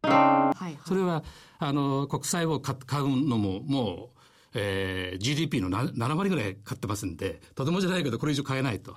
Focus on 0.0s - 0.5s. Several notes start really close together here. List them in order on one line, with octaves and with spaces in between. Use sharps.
D#4 C#3 C4 D4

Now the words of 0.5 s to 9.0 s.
はいはい、それは、あの、国債を買うのももう、えー、GDP の7割ぐらい買ってますんで、とてもじゃないけどこれ以上買えないと。